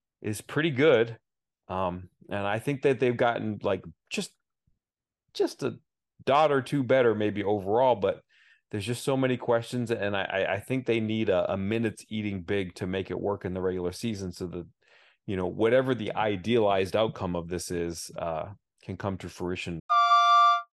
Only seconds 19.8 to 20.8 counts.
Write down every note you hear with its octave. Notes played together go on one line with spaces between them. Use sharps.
F5 D6